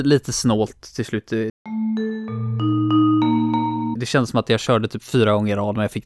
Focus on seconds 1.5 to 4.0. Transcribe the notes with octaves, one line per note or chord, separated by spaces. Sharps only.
A3
A4
A#2
D#4
D#4
A#3
A#3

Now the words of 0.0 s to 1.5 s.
lite snålt till slut. Det,